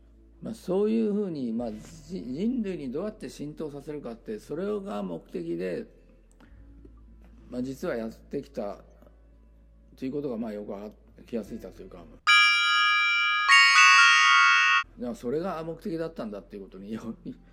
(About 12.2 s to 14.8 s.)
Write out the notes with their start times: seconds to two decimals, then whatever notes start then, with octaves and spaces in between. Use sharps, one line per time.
12.27 D#6 F6 G#6 D7 F#7
13.49 C#6 A#6 B6 C#7 F7
13.75 D#6 F#6 B6 C#7 E7 F7
13.98 F6